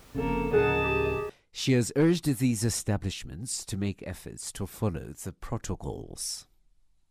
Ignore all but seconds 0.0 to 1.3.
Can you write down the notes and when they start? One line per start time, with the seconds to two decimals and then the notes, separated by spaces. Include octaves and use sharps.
0.15 F1 F2 C#3 A#3 A4
0.53 D1 C#3 F3 G#4 A#4 D#5 F#5 A5
0.84 G4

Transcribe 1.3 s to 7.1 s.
she has urged these establishments to make efforts to follow the protocols.